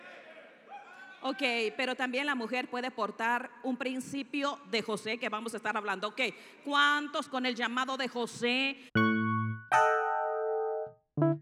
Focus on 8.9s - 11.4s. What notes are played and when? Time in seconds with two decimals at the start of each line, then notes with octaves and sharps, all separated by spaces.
8.95 A2 C#6 F#6
9.72 A4 D#5 F#5 G5 E6 F#6
11.17 D3 E4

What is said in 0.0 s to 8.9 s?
Ok, pero también la mujer puede portar un principio de José que vamos a estar hablando. Ok, ¿cuántos con el llamado de José?